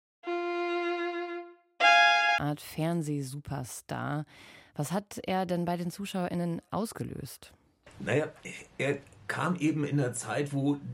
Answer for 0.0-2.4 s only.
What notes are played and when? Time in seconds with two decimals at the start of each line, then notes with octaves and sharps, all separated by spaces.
0.25 F4
1.80 F5 G#5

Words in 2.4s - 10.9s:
Art Fernsehsuperstar. Was hat er denn bei den ZuschauerInnen ausgelöst? Naja, er kam eben in einer Zeit, wo